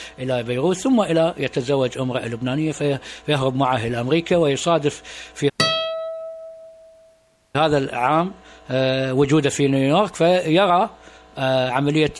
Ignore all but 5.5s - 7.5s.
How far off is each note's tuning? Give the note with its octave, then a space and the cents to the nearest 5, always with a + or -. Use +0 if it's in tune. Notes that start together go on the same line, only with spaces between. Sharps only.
E5 -25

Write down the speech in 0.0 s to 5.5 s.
إلى بيروت ثم إلى يتزوج امرأة لبنانية فيهرب معه إلى أمريكا ويصادف في